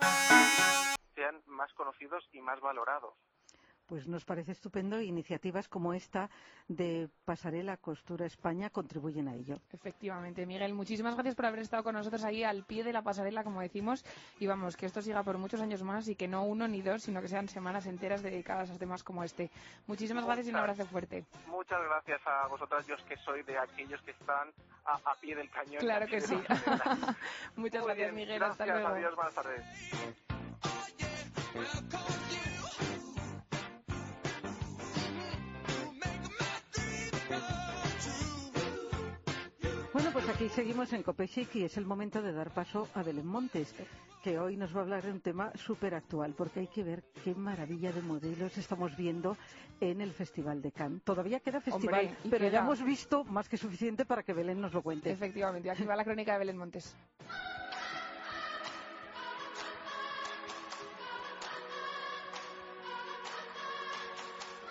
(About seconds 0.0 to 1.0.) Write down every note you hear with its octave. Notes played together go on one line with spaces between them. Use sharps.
F#3 C#4
B3 D#4 A4
F#3